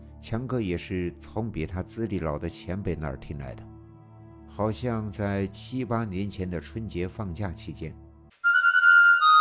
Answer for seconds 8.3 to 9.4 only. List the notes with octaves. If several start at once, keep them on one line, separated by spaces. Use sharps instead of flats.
F6
F#6
F6
F#6
F6
D#6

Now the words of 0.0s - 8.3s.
强哥也是从比他资历老的前辈那儿听来的。好像在七八年前的春节放假期间，